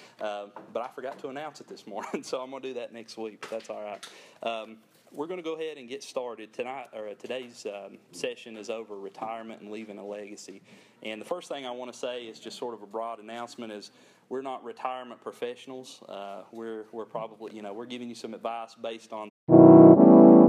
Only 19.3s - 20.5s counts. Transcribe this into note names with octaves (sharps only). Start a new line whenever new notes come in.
F#2 B2 D#3 F#3 E4
E3 G3 A3 B3 C#4 E4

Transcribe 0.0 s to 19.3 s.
Uh, but I forgot to announce it this morning, so I'm going to do that next week, but that's all right. Um, we're going to go ahead and get started tonight. Or today's um, session is over retirement and leaving a legacy. And the first thing I want to say is just sort of a broad announcement: is we're not retirement professionals. Uh, we're we're probably you know we're giving you some advice based on